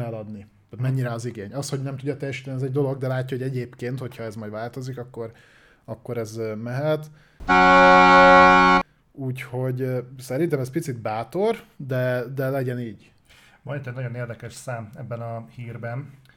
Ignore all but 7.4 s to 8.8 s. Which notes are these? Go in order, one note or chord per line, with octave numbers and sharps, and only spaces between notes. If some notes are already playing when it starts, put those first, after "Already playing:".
F#3 C#4 F#5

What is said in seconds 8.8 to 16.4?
Úgyhogy szerintem ez picit bátor, de, de legyen így. Van itt egy nagyon érdekes szám ebben a hírben,